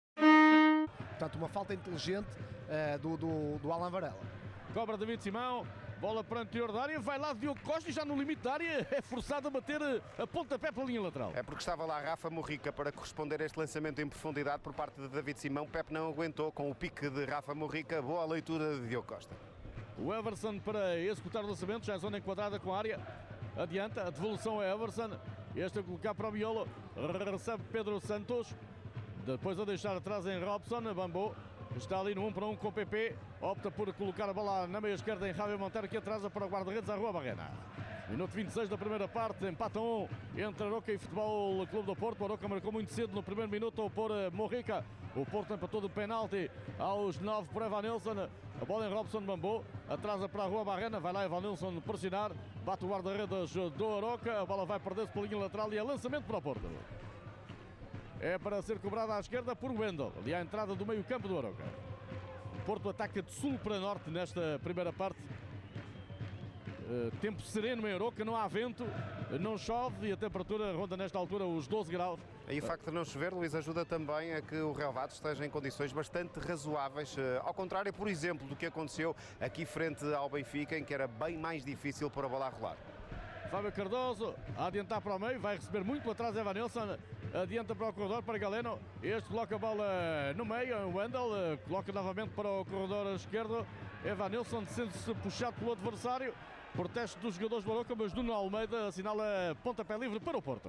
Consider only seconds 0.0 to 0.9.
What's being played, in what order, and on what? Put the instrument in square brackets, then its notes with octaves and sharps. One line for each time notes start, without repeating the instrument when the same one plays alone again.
[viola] D#4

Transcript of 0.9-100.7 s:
Portanto, uma falta inteligente uh, do, do, do Alan Varela. Cobra David Simão, bola para o interior da área, vai lá Diogo Costa e já no limite da área é forçado a bater eh, a pontapé pela linha lateral. É porque estava lá Rafa Morrica para corresponder a este lançamento em profundidade por parte de David Simão. Pepe não aguentou com o pique de Rafa Morrica. Boa leitura de Diogo Costa. O Everson para executar o lançamento, já é zona enquadrada com a área. Adianta, a devolução é Everson. Este a colocar para o miolo. Recebe Pedro Santos. Depois a deixar atrás em Robson. Bambu está ali no 1 para 1 com o PP. Opta por colocar a bola na meia esquerda em Javier Monteiro que atrasa para o guarda-redes à Rua Barrena. Minuto 26 da primeira parte, empata 1 entre Aroca e Futebol Clube do Porto. Aroca marcou muito cedo no primeiro minuto por eh, Morrica. O Porto empatou do penalti aos 9 por Evanilson. A bola em Robson Bambu, atrasa para a Rua Barrena, vai lá Evanilson pressionar, bate o guarda-redes do Aroca, a bola vai perder-se pela linha lateral e é lançamento para o Porto. É para ser cobrada à esquerda por Wendel, ali à entrada do meio campo do Aroca. O Porto ataca de sul para norte nesta primeira parte tempo sereno em Aroca, não há vento, não chove e a temperatura ronda nesta altura os 12 graus. E o facto de não chover, Luís, ajuda também a que o relvado esteja em condições bastante razoáveis, eh, ao contrário, por exemplo, do que aconteceu aqui frente ao Benfica, em que era bem mais difícil para a bola a rolar. Fábio Cardoso a adiantar para o meio, vai receber muito atrás Evanilson, adianta para o corredor para Galeno, este coloca a bola no meio, o Wendel eh, coloca novamente para o corredor esquerdo, Evanilson sendo-se puxado pelo adversário, Protesto dos jogadores do Aroca, mas Nuno Almeida assinala pontapé livre para o Porto.